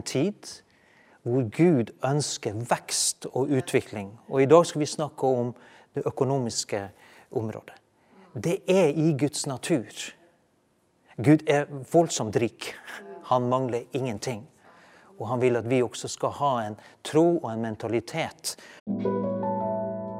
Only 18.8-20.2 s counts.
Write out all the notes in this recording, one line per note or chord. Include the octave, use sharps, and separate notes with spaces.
A2 G3 B3
B4
C#5
A5
E5